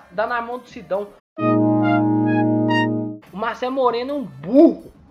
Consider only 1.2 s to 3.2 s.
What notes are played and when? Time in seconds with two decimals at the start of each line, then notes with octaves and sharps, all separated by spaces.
1.38 A#2 G#3 D#4 D#5
1.82 F5
2.26 G#5
2.69 A#5